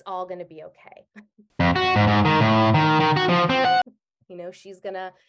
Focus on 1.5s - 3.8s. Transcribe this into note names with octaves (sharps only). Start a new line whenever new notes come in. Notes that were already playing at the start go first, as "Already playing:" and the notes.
F2
F#4
G#2
G#2
D#3
A2
D#3
D#3
F#4
F3
C4
F#5